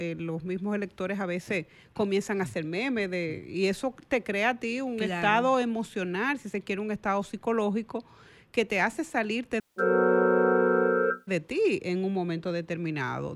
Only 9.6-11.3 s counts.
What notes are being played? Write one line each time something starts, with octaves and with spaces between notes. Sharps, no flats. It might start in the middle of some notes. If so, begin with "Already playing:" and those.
F#3 B3 A4 A#4 C5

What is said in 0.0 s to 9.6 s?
eh, los mismos electores a veces comienzan a hacer memes de, y eso te crea a ti un Claro. estado emocional, si se quiere, un estado psicológico que te hace salirte